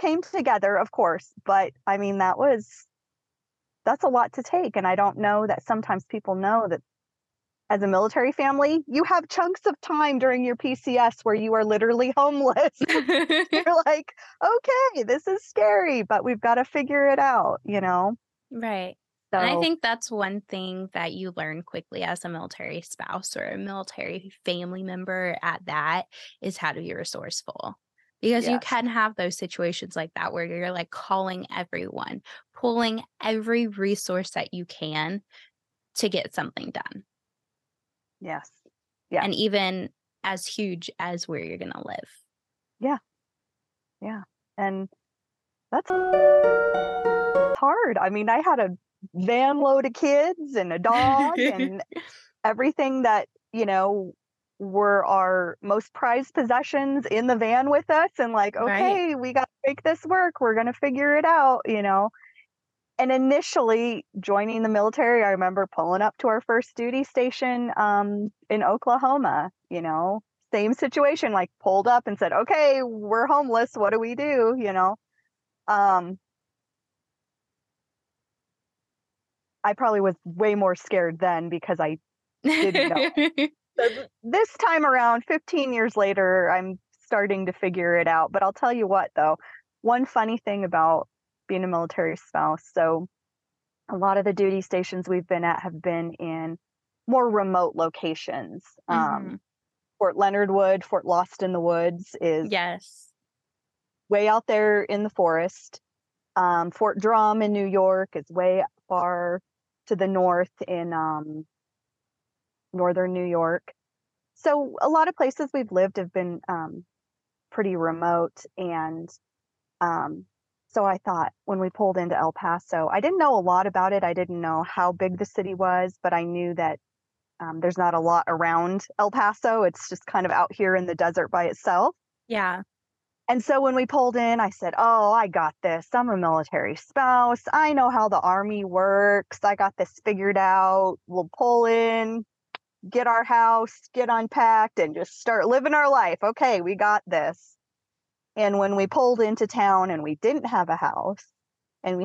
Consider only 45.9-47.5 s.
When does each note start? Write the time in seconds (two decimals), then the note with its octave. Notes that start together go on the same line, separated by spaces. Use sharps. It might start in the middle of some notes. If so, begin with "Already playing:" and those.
Already playing: F#4
46.13 D5
46.43 A#4
46.74 F#5
47.05 A#4
47.35 C#5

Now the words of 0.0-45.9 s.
came together, of course. But I mean, that was, that's a lot to take. And I don't know that sometimes people know that as a military family, you have chunks of time during your PCS where you are literally homeless. You're like, okay, this is scary, but we've got to figure it out, you know? Right. So, and I think that's one thing that you learn quickly as a military spouse or a military family member at that is how to be resourceful. Because yes. you can have those situations like that where you're like calling everyone, pulling every resource that you can to get something done. Yes. Yeah. And even as huge as where you're going to live. Yeah. Yeah. And that's